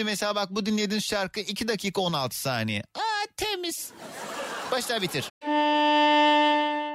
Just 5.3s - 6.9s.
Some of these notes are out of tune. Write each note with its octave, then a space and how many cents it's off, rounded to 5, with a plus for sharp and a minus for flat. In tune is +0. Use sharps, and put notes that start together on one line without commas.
D4 +25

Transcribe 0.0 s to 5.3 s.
mesela bak bu dinlediğiniz şarkı 2 dakika 16 saniye. Aa temiz. Başla bitir,